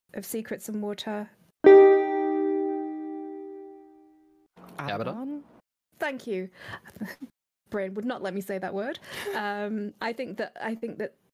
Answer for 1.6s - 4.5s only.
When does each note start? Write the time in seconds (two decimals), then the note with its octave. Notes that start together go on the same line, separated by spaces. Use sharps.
1.64 D#4 G4